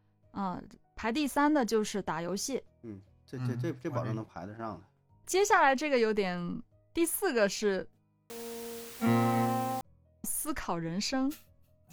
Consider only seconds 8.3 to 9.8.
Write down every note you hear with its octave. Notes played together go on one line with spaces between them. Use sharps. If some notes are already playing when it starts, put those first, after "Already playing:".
Already playing: A#3
A#2 C4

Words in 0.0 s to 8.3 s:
啊、排第三的就是打游戏。嗯，这这这嗯这保证能排得上的。接下来这个有点，第四个是